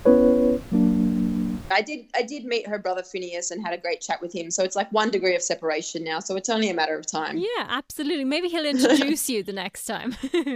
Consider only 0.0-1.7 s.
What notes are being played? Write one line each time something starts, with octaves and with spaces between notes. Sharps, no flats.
B3 C#4 E4 B4 C#5
F#3 A#3 D4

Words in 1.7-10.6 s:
I did. I did meet her brother Finneas and had a great chat with him. So it's like one degree of separation now. So it's only a matter of time. Yeah, absolutely. Maybe he'll introduce you the next time.